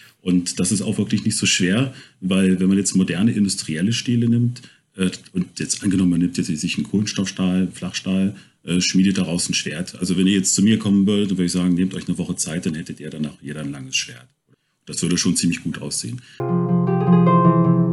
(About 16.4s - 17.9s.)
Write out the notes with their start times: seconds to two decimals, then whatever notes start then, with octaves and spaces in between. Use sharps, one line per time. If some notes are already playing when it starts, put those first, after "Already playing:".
Already playing: C3 F4 G#4
16.49 F3
16.69 F3
16.87 F3 G4
17.00 G#4
17.07 F3
17.12 G#4
17.26 E3 C5
17.44 E3
17.64 C3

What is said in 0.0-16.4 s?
Und das ist auch wirklich nicht so schwer, weil wenn man jetzt moderne industrielle Stile nimmt, und jetzt angenommen, man nimmt jetzt sich einen Kohlenstoffstahl, Flachstahl, äh, schmiedet daraus ein Schwert. Also wenn ihr jetzt zu mir kommen würdet, würde ich sagen, nehmt euch eine Woche Zeit, dann hättet ihr danach jeder ein langes Schwert. Das würde schon ziemlich gut aussehen.